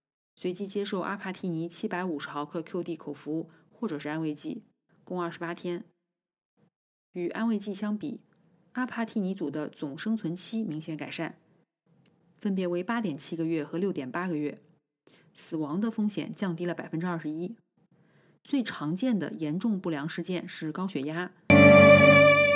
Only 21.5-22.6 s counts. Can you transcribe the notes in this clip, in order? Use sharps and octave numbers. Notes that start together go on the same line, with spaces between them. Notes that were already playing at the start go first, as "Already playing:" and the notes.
Already playing: G2 D3 A3 C#4 D5